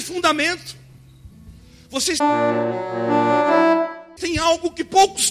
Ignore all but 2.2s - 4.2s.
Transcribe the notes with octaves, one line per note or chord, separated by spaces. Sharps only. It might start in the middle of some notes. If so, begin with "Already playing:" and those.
Already playing: D4
A#2
F#3
F#3
A#2
D4
F#3
E4